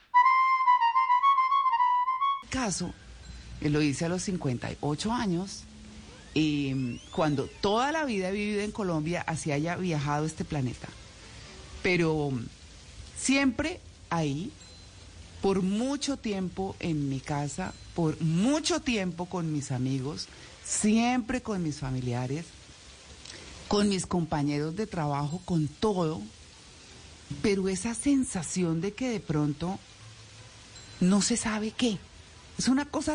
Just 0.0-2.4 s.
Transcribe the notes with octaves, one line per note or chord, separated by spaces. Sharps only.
B5
C6
B5
A#5
C6
B5
C#6
C6
C#6
C6
A#5
B5
C6
C#6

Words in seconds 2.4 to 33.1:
caso, lo hice a los 58 años, eh, cuando toda la vida he vivido en Colombia, así haya viajado este planeta. Pero siempre ahí, por mucho tiempo en mi casa, por mucho tiempo con mis amigos, siempre con mis familiares, con mis compañeros de trabajo, con todo, pero esa sensación de que de pronto no se sabe qué. Es una cosa